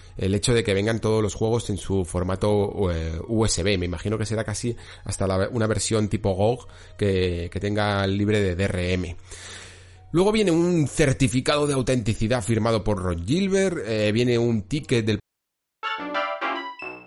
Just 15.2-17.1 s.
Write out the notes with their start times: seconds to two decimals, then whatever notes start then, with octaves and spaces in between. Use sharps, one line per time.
15.83 A4 C#5 F6 F#6 A6
15.98 B1 D4
16.14 D5 E5 F5 G5 B5 F6
16.41 A#3 C#4 E4 F4 G4
16.56 B5
16.79 B1 E7